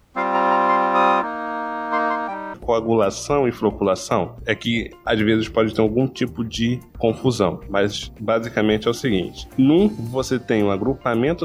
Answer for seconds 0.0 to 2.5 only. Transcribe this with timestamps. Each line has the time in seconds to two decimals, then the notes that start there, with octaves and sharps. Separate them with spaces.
0.16 G3 C4 F4 F5
0.34 A#5
0.51 A#5
0.68 C6
0.95 D#6
1.22 A#3 D#4
1.92 C6
2.10 C6
2.28 G3 G5
2.32 D#4